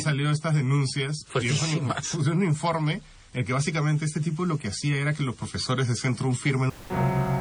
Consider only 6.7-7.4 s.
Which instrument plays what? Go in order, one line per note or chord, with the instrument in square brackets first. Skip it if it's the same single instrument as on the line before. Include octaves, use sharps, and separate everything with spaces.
[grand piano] C#2 C3 F#3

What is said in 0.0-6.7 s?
salido estas denuncias. Y es un, Fuertísimas. es un informe en que básicamente este tipo lo que hacía era que los profesores de Centrum firmen